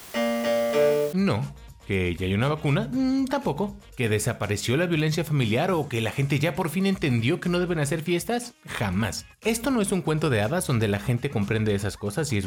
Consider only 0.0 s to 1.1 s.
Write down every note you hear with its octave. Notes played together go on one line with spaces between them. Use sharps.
A#2
A#2
D3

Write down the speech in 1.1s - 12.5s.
No. ¿Que ya hay una vacuna? Mm, tampoco. ¿Que desapareció la violencia familiar o que la gente ya por fin entendió que no deben hacer fiestas? Jamás. Esto no es un cuento de hadas donde la gente comprende esas cosas y es